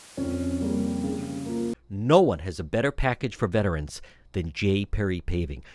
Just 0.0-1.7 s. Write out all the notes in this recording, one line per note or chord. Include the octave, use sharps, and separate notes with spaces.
F2 C#4
C#3 G3 A#3
C#3
F3 A#3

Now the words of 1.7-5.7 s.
no one has a better package for veterans than J. Perry Paving.